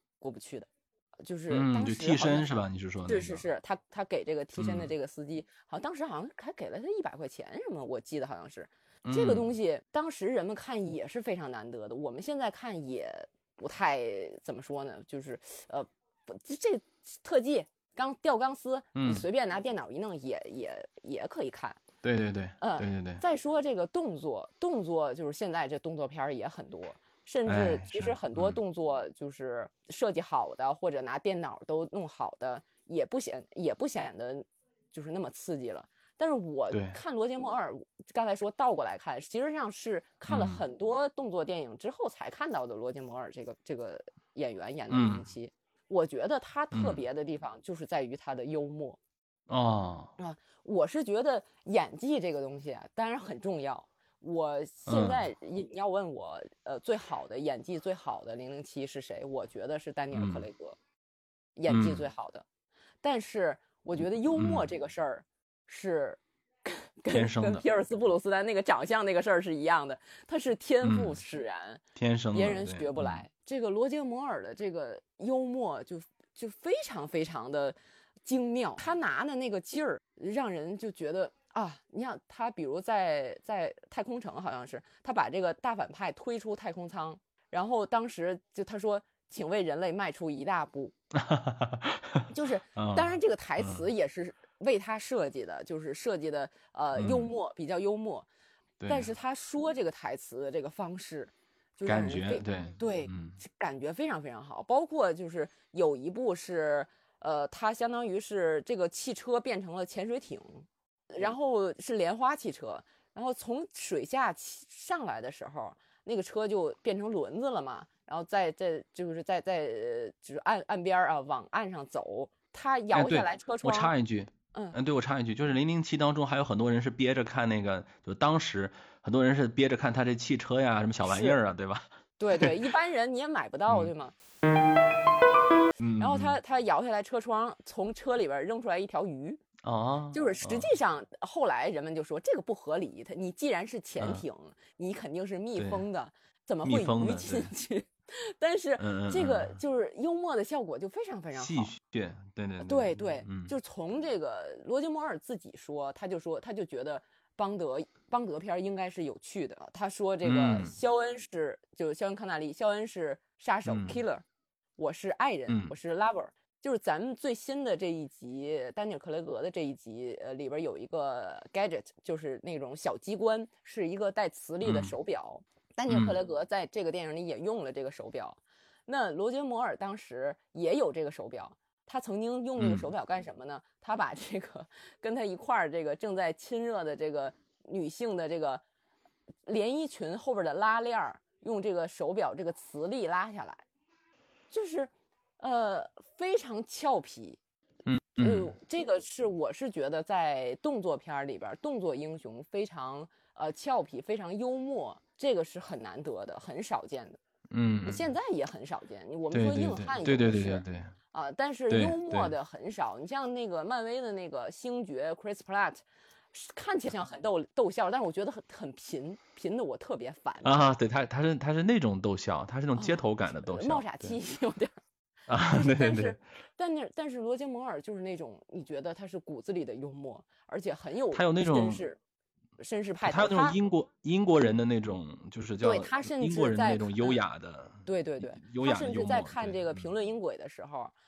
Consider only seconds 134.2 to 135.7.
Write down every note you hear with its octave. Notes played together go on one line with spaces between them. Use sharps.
D#3
G5
E5
D#7
C6
B4
D6
E4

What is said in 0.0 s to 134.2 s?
过不去的。就是就替身是吧？你是说那个？是是是，他他给这个替身的嗯这个司机，好像当时好像还给了他一百块钱什么，我记得好像是这个东西，当时人们看也是非常难得的，我们现在看也不太怎么说呢，就是呃，不这这特技钢吊钢丝，你嗯随便拿电脑一弄也也也可以看。对对对，嗯对对对，再说这个动作，动作就是现在这动作片也很多，甚至哎其实很多嗯动作就是设计好的，或者拿电脑都弄好的，也不显也不显得就是那么刺激了。但是我看罗杰摩尔，刚才说倒过来看，其实上是看了嗯很多动作电影之后才看到的罗杰摩尔这个这个演员演的嗯零七。我觉得他特嗯别的地方就是在于他的幽默。哦，我是觉得演技这个东西啊，当然很重要。我现嗯在你你要问我，呃，最好的演技最好的零零七是谁？我觉得是丹尼尔·克雷格，演技最好的。但是我觉得幽默嗯这个事儿是跟天生跟皮尔斯·布鲁斯丹那个长相那个事儿是一样的，他是天赋嗯使然，天生别人学不来。这个罗杰摩尔的这个幽默就就非常非常的精妙，他拿的那个劲儿，让人就觉得啊，你想他比如在在太空城好像是他把这个大反派推出太空舱，然后当时就他说，请为人类迈出一大步，就是嗯当然这个台词也是为他设计的，就是设计的呃嗯幽默比较幽默，对但是他说这个台词的这个方式，就让感觉对对，嗯感觉非常非常好。包括就是有一部是，呃，它相当于是这个汽车变成了潜水艇，然后是莲花汽车，然后从水下起上来的时候，那个车就变成轮子了嘛，然后在在就是在在就是岸岸边啊往岸上走，它摇下来车窗。我插一句，嗯嗯，对我插一句，就是零零七当中还有很多人是憋着看那个，就当时很多人是憋着看他这汽车呀什么小玩意儿啊，对吧？对对， 一般人你也买不到，对吗？